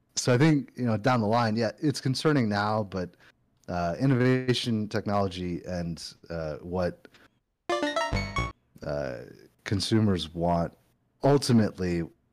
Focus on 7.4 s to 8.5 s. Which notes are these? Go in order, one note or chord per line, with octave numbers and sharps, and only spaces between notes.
F4 D5
D4 A#6
E5 A#5
G1 G2 C#7
A#1 C#6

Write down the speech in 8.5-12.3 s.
uh, consumers want ultimately